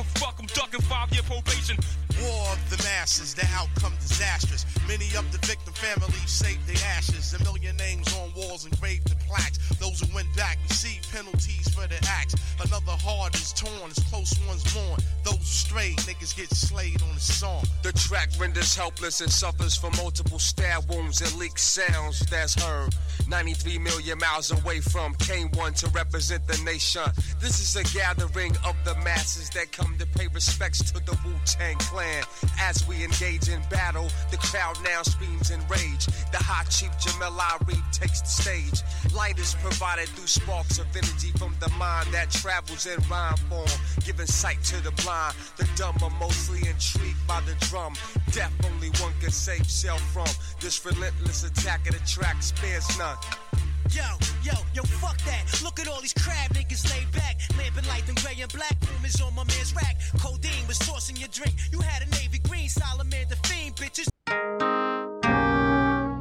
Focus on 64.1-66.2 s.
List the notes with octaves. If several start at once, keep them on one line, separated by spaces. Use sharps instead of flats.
G#3 A#4
C4 D#4
F#1 B1 A#3 C#4 G4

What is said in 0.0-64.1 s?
a fuck. I'm ducking five year probation. War of the masses, the outcome disastrous. Many of the victim families saved their ashes. A million names on walls engraved in plaques. Those who went back receive penalties for their acts. Another heart is torn as close ones mourn. Those strayed niggas get slayed on the song. The track renders helpless and suffers from multiple stab wounds and leaked sounds heard. 93 million miles away from K1 to represent the nation. This is a gathering of the masses that come to pay respects to the Wu Tang Clan. As we engage in battle, the crowd now screams in rage. The hot chief Jamel Irief takes the stage. Light is provided through sparks of energy from the mind that travels in rhyme form, giving sight to the blind. The dumb are mostly intrigued by the drum. Death only one can save self from. This relentless attack of the track spares none. Yo, yo, yo, fuck that. Look at all these crab niggas laid back. Lamping light in gray and black. Room is on my man's rack. Codeine was tossing your drink. You had a navy green, the fiend. Bitches